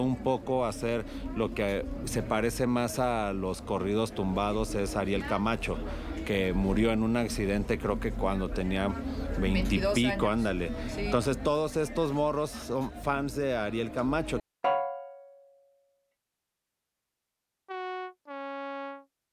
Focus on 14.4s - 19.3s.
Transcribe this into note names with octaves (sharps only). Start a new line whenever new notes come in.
C#5 F5 F#5 B5
F#4
C#4